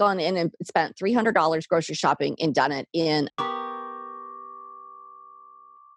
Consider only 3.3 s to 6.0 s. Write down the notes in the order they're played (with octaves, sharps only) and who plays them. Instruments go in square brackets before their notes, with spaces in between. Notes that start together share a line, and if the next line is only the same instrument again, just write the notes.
[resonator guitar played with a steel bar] B3 G4 A#4 [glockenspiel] C#6 D6